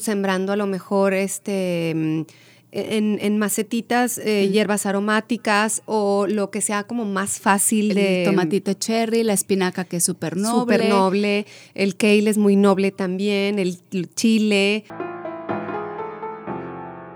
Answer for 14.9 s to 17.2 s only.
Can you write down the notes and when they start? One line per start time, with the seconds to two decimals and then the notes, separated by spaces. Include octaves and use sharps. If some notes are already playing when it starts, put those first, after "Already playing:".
Already playing: A1 A2 E3 E4
15.00 F4
15.25 E4
15.49 A1 G#2 E3 F4
15.68 F4
15.74 G#4
15.98 A4
16.22 A4
16.47 E2 C3 F3